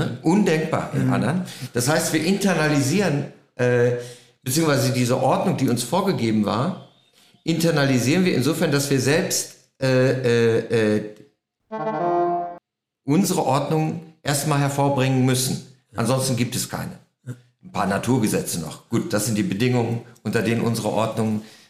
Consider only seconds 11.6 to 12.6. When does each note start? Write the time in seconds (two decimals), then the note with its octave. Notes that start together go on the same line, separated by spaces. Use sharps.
11.72 A3
11.78 D#3
11.85 A3
11.92 D#3
11.99 F3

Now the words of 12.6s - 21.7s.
unsere Ordnung erstmal hervorbringen müssen. Ansonsten gibt es keine. Ein paar Naturgesetze noch. Gut, das sind die Bedingungen, unter denen unsere Ordnungen